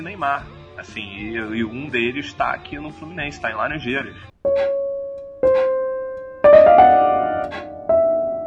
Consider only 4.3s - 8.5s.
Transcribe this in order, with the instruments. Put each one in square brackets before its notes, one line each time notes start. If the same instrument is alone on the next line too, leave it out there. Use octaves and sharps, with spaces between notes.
[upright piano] C#5
C5
D5
D#5
F5
F#5
E5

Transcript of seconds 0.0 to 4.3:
Neymar. Assim, e, e um deles está aqui no Fluminense, está em Laranjeiras.